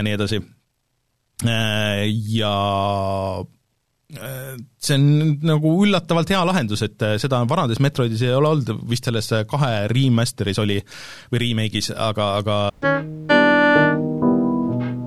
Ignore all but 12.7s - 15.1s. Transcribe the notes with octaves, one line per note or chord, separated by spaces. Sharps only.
D#3 C#4
G3 B3 D4 E4
D#3
G3 B3 E4
B2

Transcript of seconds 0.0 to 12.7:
nii edasi Äh, ja äh, see on nagu üllatavalt hea lahendus, et äh, seda vanades Metroidis ei ole olnud, vist selles kahe remaster'is oli, või remake'is, aga, aga